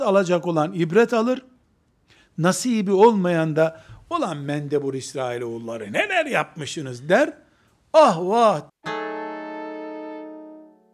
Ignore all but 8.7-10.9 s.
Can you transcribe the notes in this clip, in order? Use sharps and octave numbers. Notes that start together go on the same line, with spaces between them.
F#3 A3 D#4 G#4 A4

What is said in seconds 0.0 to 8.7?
alacak olan ibret alır. Nasibi olmayan da olan Mendebur İsrailoğulları neler yapmışsınız der. Ah vah